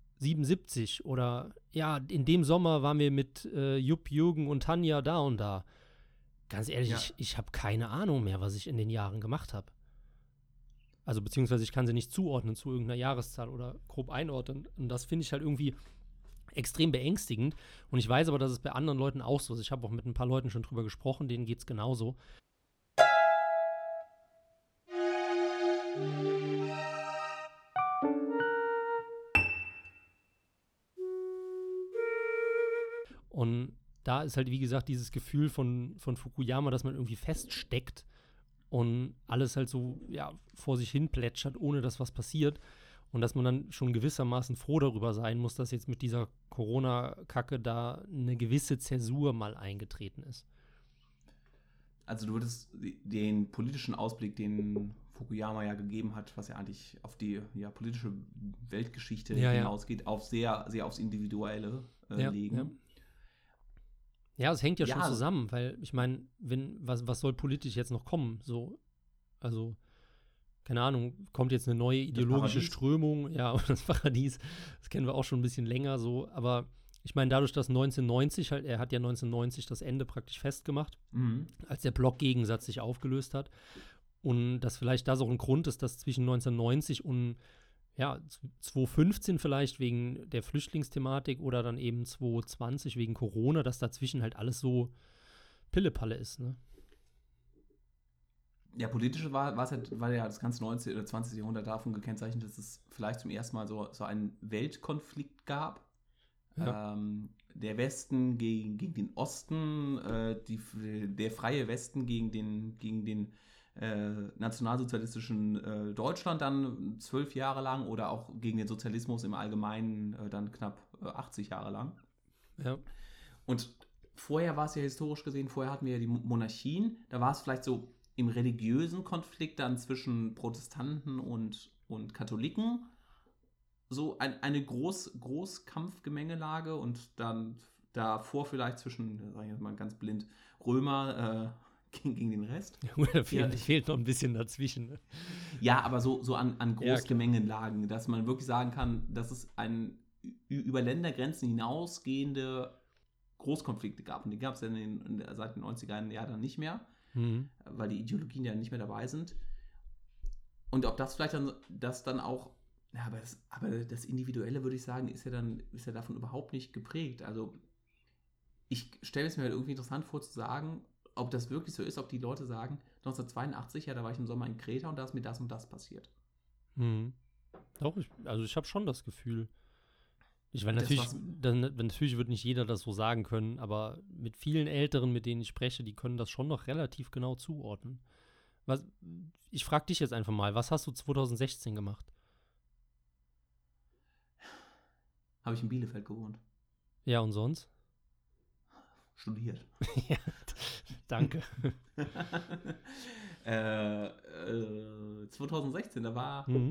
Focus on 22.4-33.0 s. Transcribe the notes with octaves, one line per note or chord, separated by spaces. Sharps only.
E5 F5 G#5
F4 D#5 F#5 G#5
D3 G4
D#5 G5 A#5 D#6 E6
F#5 D6
C#4 D4 A4
A#4
F#6
E7
F#4
A4 A#4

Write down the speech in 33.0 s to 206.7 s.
Und da ist halt, wie gesagt, dieses Gefühl von, von Fukuyama, dass man irgendwie feststeckt und alles halt so ja, vor sich hin plätschert, ohne dass was passiert. Und dass man dann schon gewissermaßen froh darüber sein muss, dass jetzt mit dieser Corona-Kacke da eine gewisse Zäsur mal eingetreten ist. Also du würdest den politischen Ausblick, den Fukuyama ja gegeben hat, was ja eigentlich auf die ja, politische Weltgeschichte ja, hinausgeht, ja. auf sehr, sehr aufs Individuelle äh, ja, legen. Ja, es hängt ja, schon zusammen, weil ich meine, wenn, was, was soll politisch jetzt noch kommen? So, also, keine Ahnung, kommt jetzt eine neue ideologische Strömung, ja, das Paradies, das kennen wir auch schon ein bisschen länger so, aber ich meine, dadurch, dass 1990 halt, er hat ja 1990 das Ende praktisch festgemacht, mhm. als der Blockgegensatz sich aufgelöst hat. Und dass vielleicht das auch ein Grund ist, dass zwischen 1990 und ja, 2015 vielleicht wegen der Flüchtlingsthematik oder dann eben 2020 wegen Corona, dass dazwischen halt alles so Pillepalle ist, ne? Ja, politisch war, war, halt, war ja das ganze 19. oder 20. Jahrhundert davon gekennzeichnet, dass es vielleicht zum ersten Mal so, so einen Weltkonflikt gab. Ja. Ähm, der Westen gegen, gegen den Osten, äh, die, der freie Westen gegen den, gegen den äh, nationalsozialistischen äh, Deutschland dann zwölf Jahre lang oder auch gegen den Sozialismus im Allgemeinen äh, dann knapp 80 Jahre lang. Ja. Und vorher war es ja historisch gesehen, vorher hatten wir ja die Monarchien, da war es vielleicht so im religiösen Konflikt dann zwischen Protestanten und, und Katholiken so ein, eine Groß, Großkampfgemengelage und dann davor vielleicht zwischen, sag ich jetzt mal ganz blind, Römer, äh, gegen, gegen den Rest. Ja, fehlt, ja, fehlt noch ein bisschen dazwischen. Ne? Ja, aber so, so an, an Großgemengenlagen, ja, dass man wirklich sagen kann, das ist ein über Ländergrenzen hinausgehende Großkonflikte gab. Und die gab es ja in den, seit den 90er Jahren dann nicht mehr, Mhm. weil die Ideologien ja nicht mehr dabei sind. Und ob das vielleicht dann, das dann auch, ja, aber das, aber das Individuelle, würde ich sagen, ist ja dann, ist ja davon überhaupt nicht geprägt. Also ich stelle es mir halt irgendwie interessant vor zu sagen, ob das wirklich so ist, ob die Leute sagen, 1982, ja, da war ich im Sommer in Kreta und da ist mir das und das passiert. Mhm. Doch, ich, also ich habe schon das Gefühl. Ich meine, natürlich, dann, natürlich wird nicht jeder das so sagen können, aber mit vielen Älteren, mit denen ich spreche, die können das schon noch relativ genau zuordnen. Was, ich frage dich jetzt einfach mal, was hast du 2016 gemacht? Habe ich in Bielefeld gewohnt. Ja, und sonst? Studiert. Danke. äh, äh, 2016, da war, Mhm.